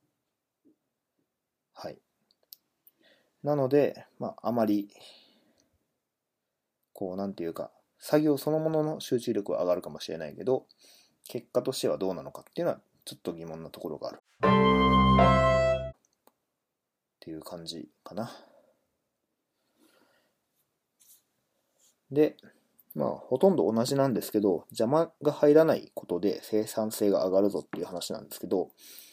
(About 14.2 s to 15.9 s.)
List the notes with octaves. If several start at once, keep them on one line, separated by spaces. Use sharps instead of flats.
C2 G3 A4 C6
F#3 C5 E5 F5